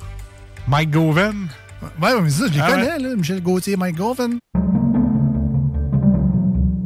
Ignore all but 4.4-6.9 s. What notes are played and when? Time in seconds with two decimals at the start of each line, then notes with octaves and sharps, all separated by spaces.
4.55 D2 F#3 G#3
4.74 C#3 G#3 A#3
4.94 D2 A3 B3
5.15 C#3
5.34 D2
5.54 C#3
5.74 D2
5.92 C#3 G#3
6.03 G3
6.14 C#2 E3 F#3
6.33 B2
6.54 C#2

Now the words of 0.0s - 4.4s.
Mike Govan. Ouais, mais ça, je les Ah connais, là. Michel Gauthier, Mike Govan.